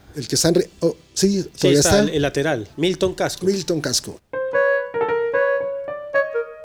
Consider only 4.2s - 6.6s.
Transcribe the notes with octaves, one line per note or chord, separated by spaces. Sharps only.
C5
B4 C#5
A#4
A4
A#4
B4 C#5
C#5
D5
C#5 D#5
A#4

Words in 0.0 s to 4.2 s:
El que está en... Oh, sí, todavía está, El, lateral, Milton Casco. Milton Casco.